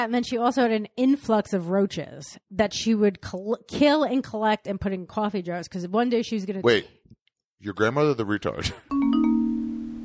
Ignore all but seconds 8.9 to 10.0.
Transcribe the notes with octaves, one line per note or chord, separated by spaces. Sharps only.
C#4
A#3
D#4
A#3